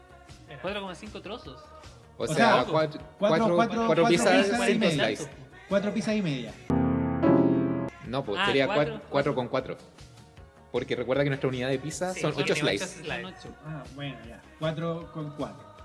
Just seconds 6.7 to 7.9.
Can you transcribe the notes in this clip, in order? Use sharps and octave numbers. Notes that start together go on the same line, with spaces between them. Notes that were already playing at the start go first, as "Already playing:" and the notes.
Already playing: F2 C3 E3 A#3 E4
C3 F3 G#3 C#4 E4